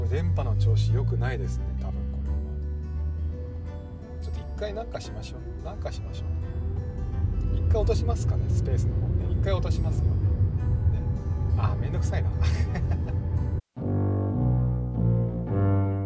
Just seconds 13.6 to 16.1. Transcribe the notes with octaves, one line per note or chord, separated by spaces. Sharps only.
G1
B1
A#1
G2